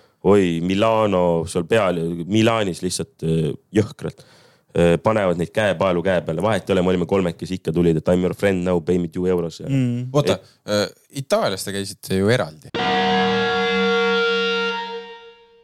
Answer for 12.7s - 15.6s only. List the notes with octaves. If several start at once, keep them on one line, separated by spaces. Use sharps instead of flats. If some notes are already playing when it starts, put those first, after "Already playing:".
A#4 F#5